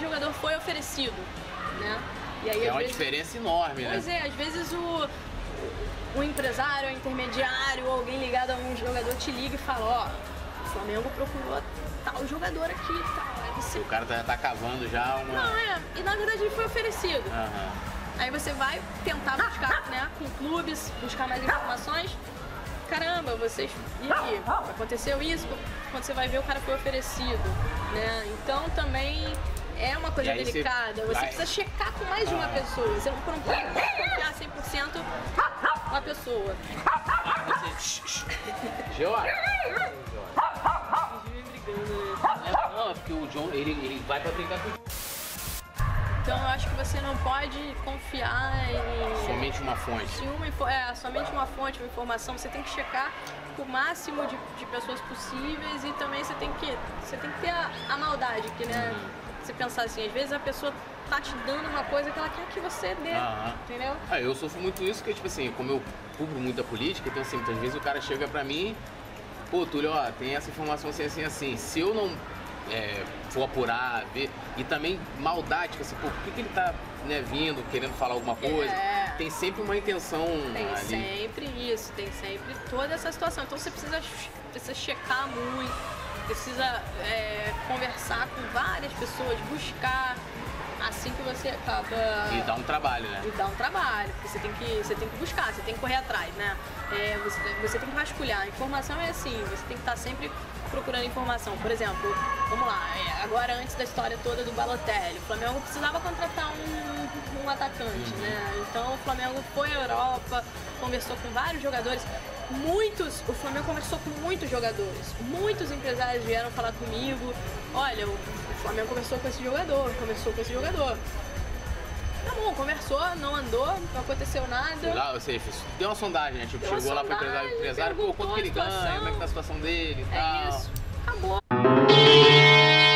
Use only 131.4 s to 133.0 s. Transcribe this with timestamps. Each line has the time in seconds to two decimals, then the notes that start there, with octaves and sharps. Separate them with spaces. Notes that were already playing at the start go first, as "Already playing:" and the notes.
131.51 B2
131.64 C3
131.76 C#3
131.89 D3 D#4
132.06 D3 E4
132.22 D3 D#4